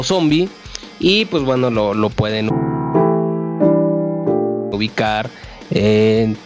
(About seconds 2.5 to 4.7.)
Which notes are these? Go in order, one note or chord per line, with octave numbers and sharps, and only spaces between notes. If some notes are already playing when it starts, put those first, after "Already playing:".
Already playing: D2 C3 E3
E3 A3 E4 G4
E3 G3 D4
A#2 A3 D4 G4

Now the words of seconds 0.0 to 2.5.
zombie. Y pues bueno, lo, pueden